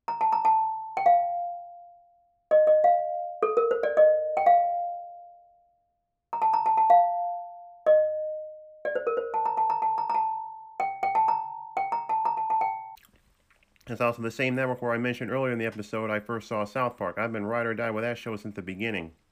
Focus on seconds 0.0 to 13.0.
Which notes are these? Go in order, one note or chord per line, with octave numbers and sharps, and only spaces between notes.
A#5
A5
A#5
A5
G5
F5
D#5
D#5
F5
A4
A#4
C5
D5
D#5
G5
F5
A#5
A5
A#5
A5
A5
F5
D#5
D5
C5
A#4
C5
A5
A#5
A5
A#5
A5
A#5
A#5
A5
G5
G5
A5
A#5
G5
A#5
A5
A#5
A5
A5
G5